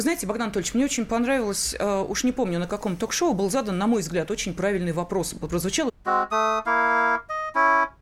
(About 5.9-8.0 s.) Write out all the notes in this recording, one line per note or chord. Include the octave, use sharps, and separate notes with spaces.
G#3 C4 F#4
A3 D#6
A#3 E4 F5
D#5
C#4 E4